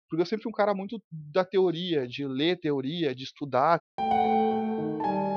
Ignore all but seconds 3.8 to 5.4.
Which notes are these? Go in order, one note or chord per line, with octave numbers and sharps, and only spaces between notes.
A3 G5
F#5
A3 G5
A3
D#3
A5
G3 G#5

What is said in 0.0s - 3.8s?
porque eu sempre fui um cara muito muito da teoria, de ler teoria, de estudar